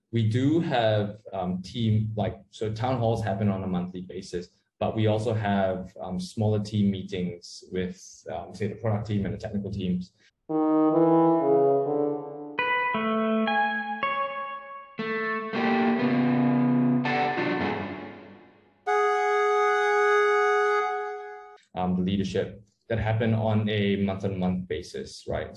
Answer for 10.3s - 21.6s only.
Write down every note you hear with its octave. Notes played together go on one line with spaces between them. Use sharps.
D#3
E3
C#3
D3
B4
A3
G#5
C#5
A3
A3 A#3 G4
C#3 B3
G4 A4 D5 F#5 A5
F#3 D4 F4
G2 A3 C#4 G#4
G#4 F#5